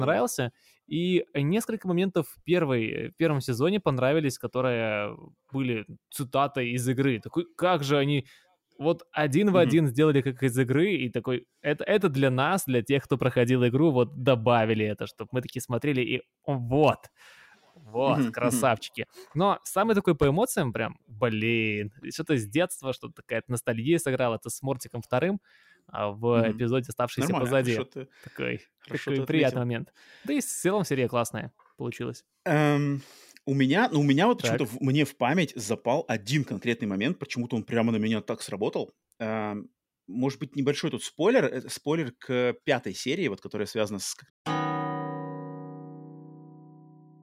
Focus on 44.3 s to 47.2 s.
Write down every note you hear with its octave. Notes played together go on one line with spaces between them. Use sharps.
D#3 F#3 B3 C#4